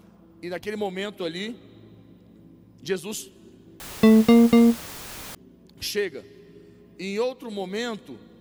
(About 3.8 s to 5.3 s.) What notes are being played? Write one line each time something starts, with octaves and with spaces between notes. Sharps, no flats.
A3
A#3
A#3